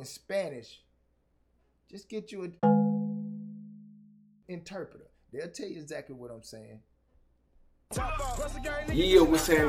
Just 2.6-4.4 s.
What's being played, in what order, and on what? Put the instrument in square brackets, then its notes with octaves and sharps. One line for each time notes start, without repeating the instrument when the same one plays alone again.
[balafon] D#3 G#3 B4 G#5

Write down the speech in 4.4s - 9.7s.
interpreter. They'll tell you exactly what I'm saying. Yeah, what's saying?